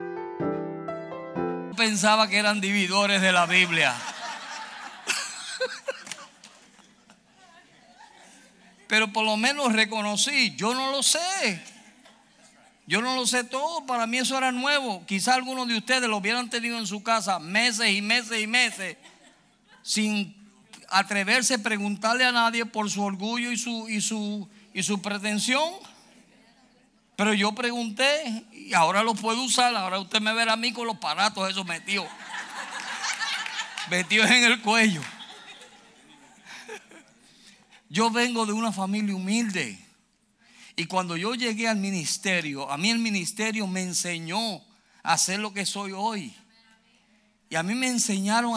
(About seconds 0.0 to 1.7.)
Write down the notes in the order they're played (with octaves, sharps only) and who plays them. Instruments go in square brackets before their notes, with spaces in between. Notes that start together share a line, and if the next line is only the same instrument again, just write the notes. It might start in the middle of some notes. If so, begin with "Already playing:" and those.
Already playing: [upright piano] F3 [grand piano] G4 B4
[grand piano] A4
[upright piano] E3 G3 D4 A4 [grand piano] G4
[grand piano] E5
C5
[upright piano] F3 C4 F4 A4 [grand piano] B4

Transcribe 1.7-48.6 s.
pensaba que eran dividores de la Biblia. Pero por lo menos reconocí, yo no lo sé. Yo no lo sé todo, para mí eso era nuevo. Quizá algunos de ustedes lo hubieran tenido en su casa meses y meses y meses sin atreverse a preguntarle a nadie por su orgullo y su, y su, y su pretensión. Pero yo pregunté y ahora lo puedo usar. Ahora usted me verá a mí con los paratos esos metidos. metidos en el cuello. Yo vengo de una familia humilde. Y cuando yo llegué al ministerio, a mí el ministerio me enseñó a ser lo que soy hoy. Y a mí me enseñaron